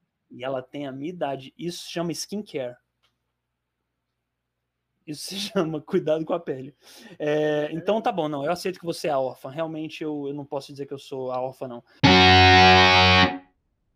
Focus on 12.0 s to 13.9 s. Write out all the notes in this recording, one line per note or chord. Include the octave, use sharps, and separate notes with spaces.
C#4 F#4